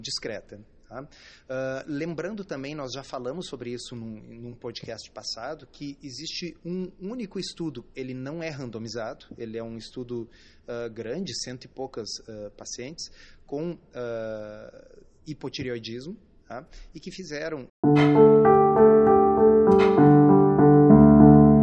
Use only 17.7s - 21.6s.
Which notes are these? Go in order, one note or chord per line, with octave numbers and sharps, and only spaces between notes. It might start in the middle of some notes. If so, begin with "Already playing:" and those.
D3
A3
G4
A3
G4
A3
G3
D3
G3
D3
D2
D3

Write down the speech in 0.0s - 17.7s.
discreta. Tá? Uh, lembrando também, nós já falamos sobre isso num, num, podcast passado, que existe um único estudo, ele não é randomizado, ele é um estudo uh, grande, cento e poucas uh, pacientes, com hipotireoidismo, Tá? e que fizeram